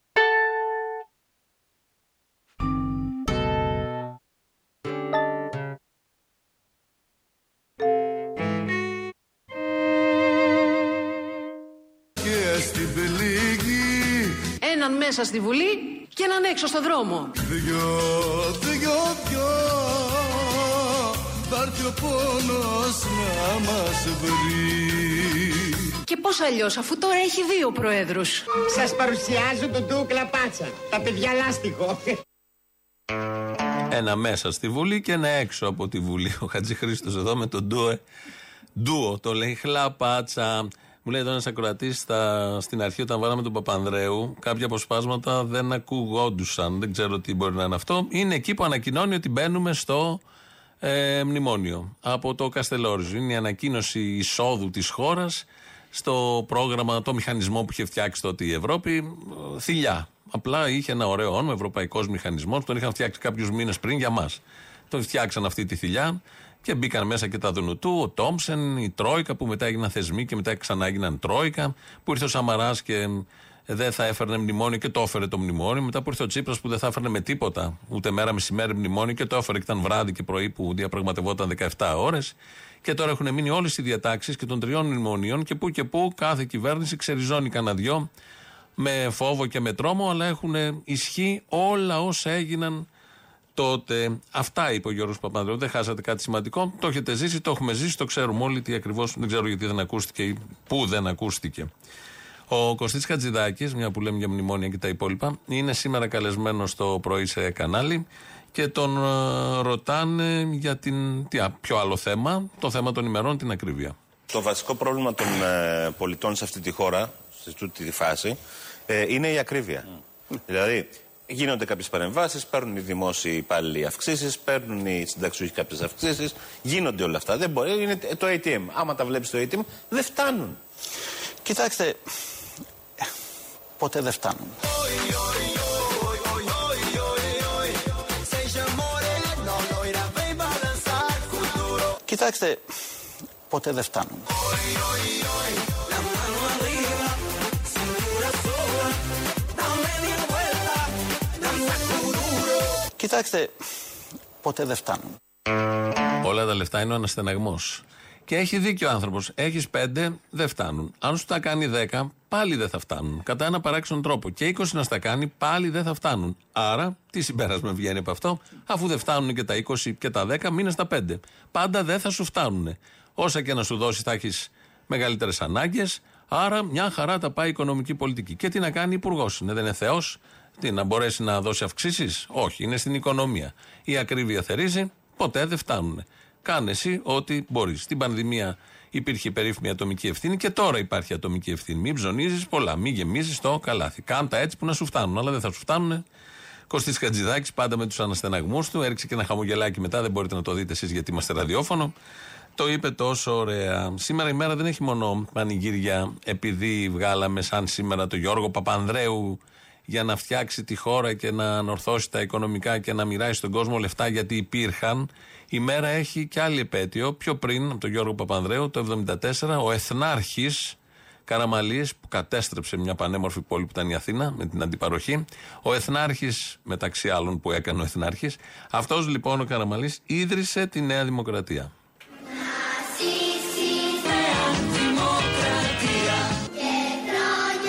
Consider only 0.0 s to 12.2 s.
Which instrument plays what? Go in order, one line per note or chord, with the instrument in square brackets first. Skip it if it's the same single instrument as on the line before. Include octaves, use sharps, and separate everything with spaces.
[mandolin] A4 F#5 A5
[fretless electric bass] F#1 D#3 [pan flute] C4 [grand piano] D6
[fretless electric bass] F#1 C#2 F#2 [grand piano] B2 [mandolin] A4 [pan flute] D#5
[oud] D3 G3 C#4
[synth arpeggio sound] D#5 A5 A6
[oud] C#3
[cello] C3 [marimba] A4 F5
[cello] G#2 E3
[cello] F#4 [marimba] A#6
[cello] D#4 C5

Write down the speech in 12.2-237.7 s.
και στην πληγή Έναν μέσα στη Βουλή και έναν έξω στο δρόμο. Δυο, δυο, δυο Θα έρθει ο πόνος να μας βρει Και πώς αλλιώς, αφού τώρα έχει δύο προέδρους. Σας παρουσιάζω τον Ντούκλα Πάτσα. Τα παιδιά λάστιχο. Ένα μέσα στη Βουλή και ένα έξω από τη Βουλή. Ο Χατζη Χρήστος εδώ με τον ντουε. Ντουο, το λέει χλαπάτσα. Μου λέει εδώ ένας ακροατής στην αρχή, όταν βάλαμε τον Παπανδρέου, κάποια αποσπάσματα δεν ακουγόντουσαν. Δεν ξέρω τι μπορεί να είναι αυτό. Είναι εκεί που ανακοινώνει ότι μπαίνουμε στο ε, μνημόνιο από το Καστελόριζο. Είναι η ανακοίνωση εισόδου της χώρας στο πρόγραμμα, το μηχανισμό που είχε φτιάξει τότε η Ευρώπη. ε, Θηλιά. Απλά είχε ένα ωραίο όνομα, Ευρωπαϊκός Μηχανισμός, τον είχαν φτιάξει κάποιους μήνες πριν για μας. Τον φτιάξαν αυτή τη θηλιά και μπήκαν μέσα και τα Δουνουτού, ο Τόμψεν, η Τρόικα που μετά έγιναν θεσμοί και μετά ξανά έγιναν Τρόικα. Που ήρθε ο Σαμαράς και δεν θα έφερνε μνημόνιο και το έφερε το μνημόνιο. Μετά που ήρθε ο Τσίπρας που δεν θα έφερνε με τίποτα, ούτε μέρα μεσημέρι μνημόνιο και το έφερε και ήταν βράδυ και πρωί που διαπραγματευόταν 17 ώρες. Και τώρα έχουν μείνει όλες οι διατάξεις και των τριών μνημονίων και που και που κάθε κυβέρνηση ξεριζώνει κανένα δυο με φόβο και με τρόμο, αλλά έχουν ισχύ όλα όσα έγιναν τότε. Αυτά είπε ο Γιώργος Παπανδρέου. Δεν χάσατε κάτι σημαντικό. Το έχετε ζήσει, το έχουμε ζήσει, το ξέρουμε όλοι τι ακριβώς. Δεν ξέρω γιατί δεν ακούστηκε ή πού δεν ακούστηκε. Ο Κωστής Χατζηδάκης, μια που λέμε για μνημόνια και τα υπόλοιπα, είναι σήμερα καλεσμένος στο πρωί σε κανάλι και τον ε, ρωτάνε για την, τι, α, ποιο άλλο θέμα, το θέμα των ημερών, την ακρίβεια. Το βασικό πρόβλημα των ε, πολιτών σε αυτή τη χώρα, σε αυτή τη φάση, ε, είναι η ακρίβεια. Δηλαδή, γίνονται κάποιες παρεμβάσεις, παίρνουν οι δημόσιοι υπάλληλοι αυξήσεις, παίρνουν οι συνταξιούχοι κάποιες αυξήσεις, γίνονται όλα αυτά. Δεν μπορεί, είναι το ATM. Άμα τα βλέπεις το ATM, δεν φτάνουν. Κοιτάξτε, ποτέ δεν φτάνουν. Κοιτάξτε, ποτέ δεν φτάνουν. Κοιτάξτε, ποτέ δεν φτάνουν. Όλα τα λεφτά είναι ο αναστεναγμός. Και έχει δίκιο ο άνθρωπος. Έχεις πέντε, δεν φτάνουν. Αν σου τα κάνει δέκα, πάλι δεν θα φτάνουν. Κατά ένα παράξενο τρόπο. Και 20 να στα κάνει, πάλι δεν θα φτάνουν. Άρα, τι συμπέρασμα βγαίνει από αυτό, αφού δεν φτάνουν και τα 20 και τα 10, μείνες στα 5. Πάντα δεν θα σου φτάνουν. Όσα και να σου δώσει, θα έχεις μεγαλύτερες ανάγκες. Άρα, μια χαρά τα πάει η οικονομική πολιτική. Και τι να κάνει υπουργός είναι, δεν είναι Θεός. Τι, να μπορέσει να δώσει αυξήσεις; Όχι, είναι στην οικονομία. Η ακρίβεια θερίζει, ποτέ δεν φτάνουν. Κάνε εσύ ό,τι μπορείς. Στην πανδημία υπήρχε περίφημη ατομική ευθύνη και τώρα υπάρχει ατομική ευθύνη. Μην ψωνίζεις πολλά, μην γεμίζεις το καλάθι. Κάντα έτσι που να σου φτάνουν, αλλά δεν θα σου φτάνουν. Κωστής Χατζηδάκης, πάντα με τους αναστεναγμούς του, έριξε και ένα χαμογελάκι μετά. Δεν μπορείτε να το δείτε εσείς γιατί είμαστε ραδιόφωνο. Το είπε τόσο ωραία. Σήμερα η μέρα δεν έχει μόνο πανηγύρια επειδή βγάλαμε σαν σήμερα το Γιώργο Παπανδρέου για να φτιάξει τη χώρα και να ανορθώσει τα οικονομικά και να μοιράσει στον κόσμο λεφτά γιατί υπήρχαν. Η μέρα έχει και άλλη επέτειο. Πιο πριν από τον Γιώργο Παπανδρέου, το 1974, ο Εθνάρχης Καραμαλής που κατέστρεψε μια πανέμορφη πόλη που ήταν η Αθήνα με την αντιπαροχή. Ο Εθνάρχης, μεταξύ άλλων που έκανε ο Εθνάρχης. Αυτός λοιπόν ο Καραμαλής ίδρυσε τη Νέα Δημοκρατία.